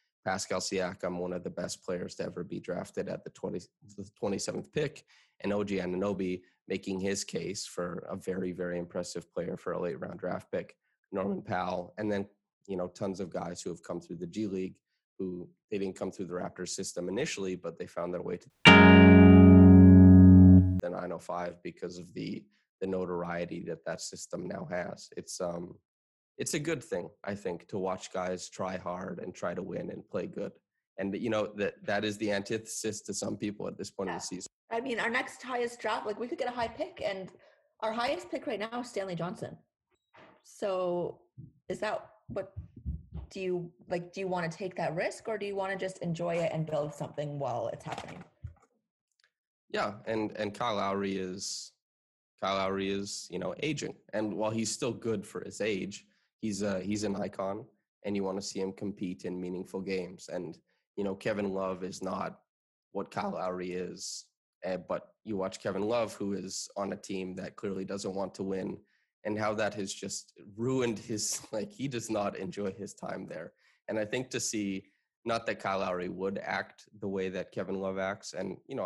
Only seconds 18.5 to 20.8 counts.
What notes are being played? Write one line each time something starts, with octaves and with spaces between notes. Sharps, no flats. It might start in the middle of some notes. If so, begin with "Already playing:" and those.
F#2 G#3 A#4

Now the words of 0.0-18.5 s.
Pascal Siakam, one of the best players to ever be drafted at the, 20, the 27th pick, and OG Anunoby making his case for a very, very impressive player for a late round draft pick. Norman Powell, and then you know tons of guys who have come through the G League who they didn't come through the Raptors system initially, but they found their way to